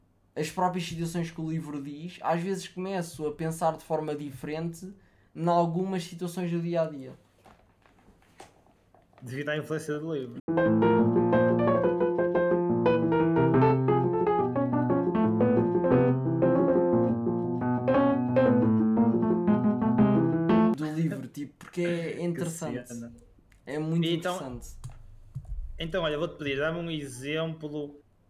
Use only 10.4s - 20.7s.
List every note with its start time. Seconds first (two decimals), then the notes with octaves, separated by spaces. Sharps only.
10.48 E3
10.57 C5
10.66 A2
10.82 F3 A#4
10.99 A#2
11.16 F3
11.33 A#2 C5
11.50 F3
11.59 D5
11.67 F3 C#5
11.75 C5
11.83 F3 B4
12.00 F3 B4
12.18 F3 C5
12.35 F3 C5
12.51 F3
12.69 A#2
12.86 E3 B4
13.02 E3
13.12 A#4
13.20 E3
13.36 C3 A#4
13.54 C3
13.61 A4
13.70 C3
13.88 F3 G#4
14.04 F3
14.13 A4
14.21 F3
14.27 G#4
14.39 B2 G4
14.55 B2 C#4
14.72 B2 D4
14.90 F3 C#4
15.07 F3
15.15 A3
15.24 A2
15.40 A#2 B3
15.57 F3
15.75 F3
15.84 C4
15.91 C3 B3
16.08 C3
16.25 E3
16.42 F3 C4
16.55 F3 C#4
16.68 C4
16.75 F3
16.93 A#2
17.09 A#2
17.26 F3
17.44 B2
17.61 B2
17.78 B2
17.88 C4
17.94 B2 C#4
18.11 B2
18.28 B2
18.36 C4
18.46 A2 B3
18.62 A2
18.80 A2
18.97 A#2 A#3
19.14 F3
19.22 A3
19.30 F3
19.47 B2 G#3
19.64 B2 G#3
19.81 B2 A3
19.98 C3 G#3
20.15 E3
20.32 E3
20.49 F3 A3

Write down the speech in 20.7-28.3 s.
Do livro, tipo, porque é interessante. É muito então, interessante. Então, olha, vou-te pedir, dá-me um exemplo